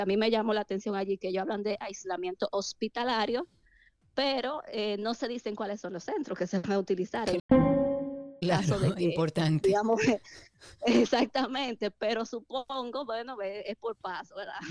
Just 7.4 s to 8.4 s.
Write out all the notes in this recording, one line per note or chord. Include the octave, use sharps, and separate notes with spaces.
C4
E3
C#4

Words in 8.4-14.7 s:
Claro, caso de que, importante. digamos, exactamente, pero supongo, bueno, es por paso, ¿verdad?